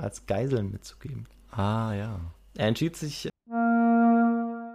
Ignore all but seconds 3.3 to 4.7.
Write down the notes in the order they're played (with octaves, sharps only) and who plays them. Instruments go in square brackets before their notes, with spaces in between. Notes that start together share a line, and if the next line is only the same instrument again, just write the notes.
[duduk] A#3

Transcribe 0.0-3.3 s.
als Geiseln mitzugeben. Ah, ja. Er entschied sich